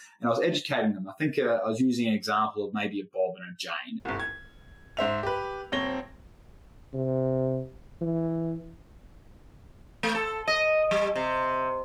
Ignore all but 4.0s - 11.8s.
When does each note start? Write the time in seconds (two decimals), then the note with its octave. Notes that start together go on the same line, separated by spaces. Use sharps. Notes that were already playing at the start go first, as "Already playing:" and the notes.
4.05 G1 C2
4.20 G#6
4.97 G#2 C5 E5 F7
5.23 G4 B4
5.72 D#1 C4 C#5 A#6 G7
6.94 C3
8.01 E3
10.03 A3
10.15 A4
10.47 D#5
10.91 G3
11.16 C3